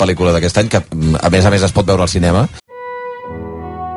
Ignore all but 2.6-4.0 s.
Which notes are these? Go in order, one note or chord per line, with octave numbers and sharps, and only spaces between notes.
B4
E2 G#2
F#4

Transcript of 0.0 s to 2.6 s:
pel·lícula d'aquest any, que mm, a més a més es pot veure al cinema.